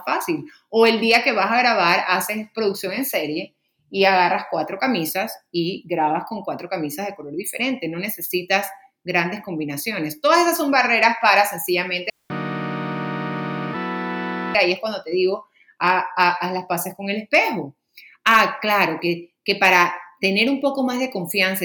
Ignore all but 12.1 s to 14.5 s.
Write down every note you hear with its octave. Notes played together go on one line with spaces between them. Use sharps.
D3 F#3 A#3 D#4
F#3 B3 E4 A4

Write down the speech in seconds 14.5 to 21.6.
ahí es cuando te digo, a, las pases con el espejo. Ah, claro, que, que para tener un poco más de confianza